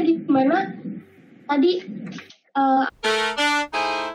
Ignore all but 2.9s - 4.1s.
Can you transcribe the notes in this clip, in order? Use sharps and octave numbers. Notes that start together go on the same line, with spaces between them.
A3 A#4
D4
A3 D#4 E4 G#4 C5 G#5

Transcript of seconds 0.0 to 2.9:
gimana? Tadi eh,